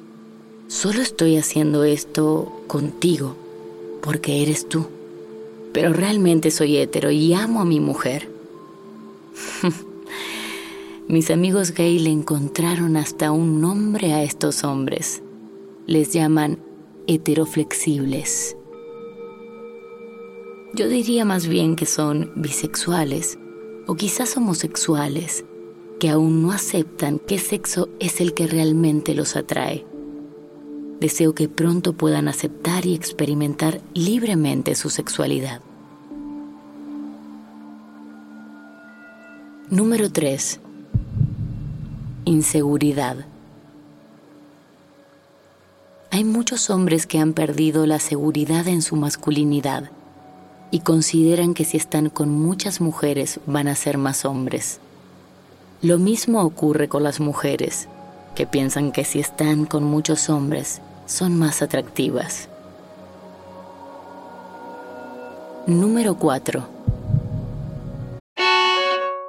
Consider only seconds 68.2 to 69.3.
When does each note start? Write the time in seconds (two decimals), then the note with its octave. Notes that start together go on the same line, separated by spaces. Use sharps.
68.38 F#4 A5
68.76 C#5